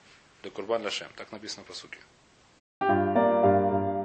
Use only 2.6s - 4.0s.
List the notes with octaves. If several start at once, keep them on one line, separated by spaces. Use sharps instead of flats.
G4
G2 F4
A#3 D5
G2 F5
G2